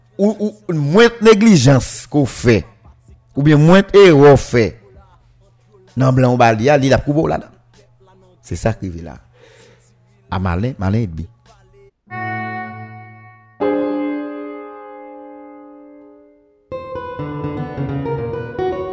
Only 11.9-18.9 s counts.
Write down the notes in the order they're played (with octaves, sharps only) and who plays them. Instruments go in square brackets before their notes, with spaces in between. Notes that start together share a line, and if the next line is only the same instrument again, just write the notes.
[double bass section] A2 [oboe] F#4 [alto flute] F#5
[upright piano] D4 G#4 C5
[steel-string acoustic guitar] C5
B4
D3
D3
B3
C#3
C#3
A#4
A#2
B4
F#4
C#5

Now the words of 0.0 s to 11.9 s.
ou, ou moins négligence qu'on fait ou bien moins erreur fait dans blanc balia li la coupe là C'est ça qui est là. À Malin, Malin et B.